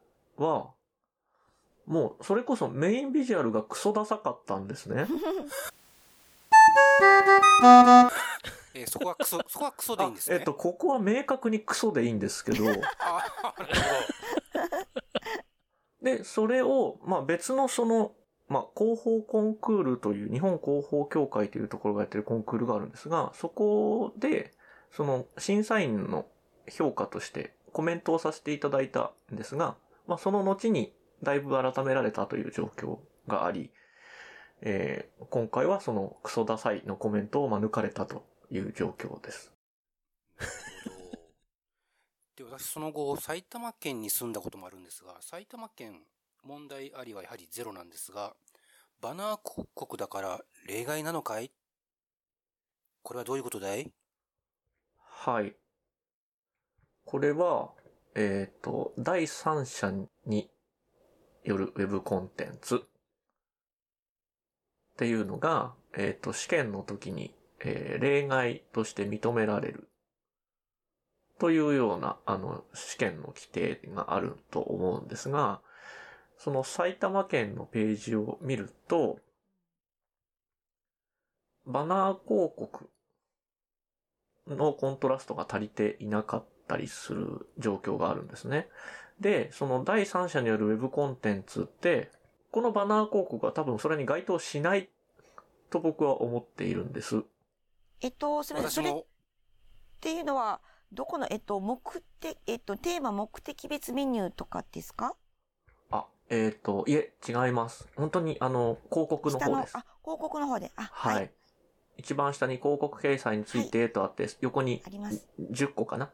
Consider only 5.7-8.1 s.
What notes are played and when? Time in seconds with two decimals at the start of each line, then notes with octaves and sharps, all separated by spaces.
6.53 A5
6.76 C#5
7.01 G4
7.27 G4
7.42 D#6
7.62 B3
7.86 B3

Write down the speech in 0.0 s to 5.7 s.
は、もう、それこそメインビジュアルがクソダサかったんですね。